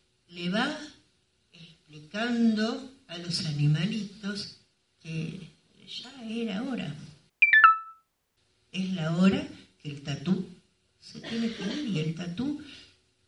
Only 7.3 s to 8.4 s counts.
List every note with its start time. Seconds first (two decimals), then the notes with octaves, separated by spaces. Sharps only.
7.42 D7
7.53 A6
7.64 E6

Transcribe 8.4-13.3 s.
Es la hora que el tatú se tiene que ir y el tatú